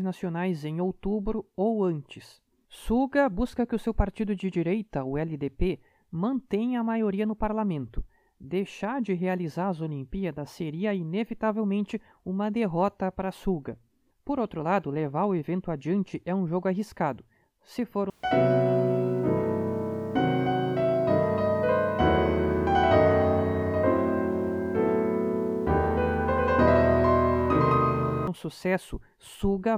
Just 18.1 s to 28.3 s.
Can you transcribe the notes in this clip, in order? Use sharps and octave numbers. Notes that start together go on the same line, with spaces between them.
F#5
C3 F#3 B3 E5
G2 E3 A3 D#4
C3 D#3 F#3 C4 F#5
F#5
E5
G2 D#3 A3 D#5
D#5
B4
C5
E2 D#3 F#3 A3 E4 F#5
G5
F#5
E5
F#2 D#3 A3 D#4 D#5
D#5
A2 F#3 C4 E4 C5
A2 F#3 B3 E4 A4
E2 D#3 A3 D#4 G4
B4
C5
B4
C5
E2 B2 G3 D#5
E5
D#5
C6
C3 D#3 A3 D#6
C6
D#6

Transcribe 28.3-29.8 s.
um sucesso, Suga